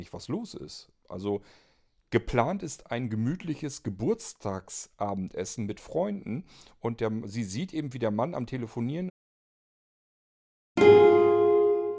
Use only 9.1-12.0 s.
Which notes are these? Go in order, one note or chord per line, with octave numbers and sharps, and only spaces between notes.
F4 G#4